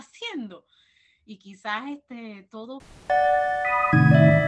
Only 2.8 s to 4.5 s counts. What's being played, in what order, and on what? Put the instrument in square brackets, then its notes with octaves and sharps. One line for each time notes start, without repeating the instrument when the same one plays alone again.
[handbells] D5 F#5 A6
[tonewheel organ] B5 D#6
[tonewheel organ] A2 C3 D#3 [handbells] G#6
[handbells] D5 E5